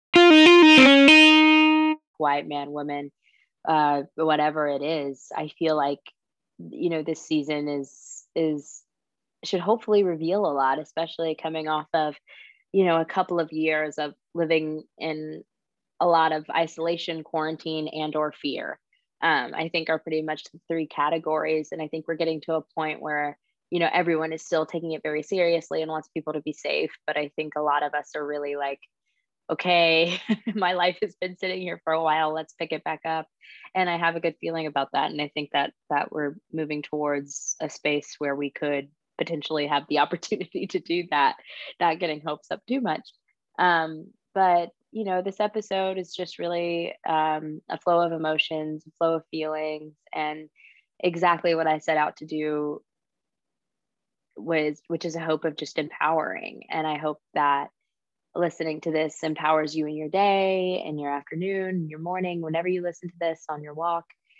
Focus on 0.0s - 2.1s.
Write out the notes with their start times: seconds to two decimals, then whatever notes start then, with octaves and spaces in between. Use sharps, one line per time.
0.16 F4
0.30 D#4
0.46 F4
0.62 D#4
0.77 C4
0.85 C#4
1.08 D#4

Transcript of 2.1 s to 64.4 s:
white, man, woman, uh, whatever it is. I feel like you know this season is is should hopefully reveal a lot, especially coming off of you know a couple of years of living in a lot of isolation, quarantine, and or fear. Um, I think are pretty much the three categories, and I think we're getting to a point where you know everyone is still taking it very seriously and wants people to be safe. But i think a lot of us are really like okay my life has been sitting here for a while. Let's pick it back up. And i have a good feeling about that. And i think that that we're moving towards a space where we could potentially have the opportunity to do that not getting hopes up too much. Um, but you know this episode is just really um, a flow of emotions a flow of feelings and exactly what i set out to do was which is a hope of just empowering. And i hope that listening to this empowers you in your day in your afternoon your morning whenever you listen to this on your walk.